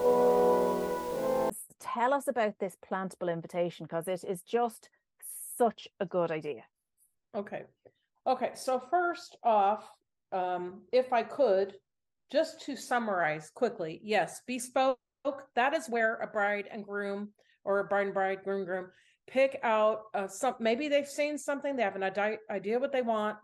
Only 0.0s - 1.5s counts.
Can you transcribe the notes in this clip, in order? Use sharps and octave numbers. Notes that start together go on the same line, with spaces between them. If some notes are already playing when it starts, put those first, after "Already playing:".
Already playing: E2 B2 F#3 B4
C3 E3 A3 C4 C5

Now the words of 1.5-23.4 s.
tell us about this plantable invitation because it is just such a good idea. Okay. Okay. So first off, um, if I could, just to summarize quickly, yes, bespoke that is where a bride and groom or a bride and bride groom groom pick out uh, some maybe they've seen something they have an idea what they want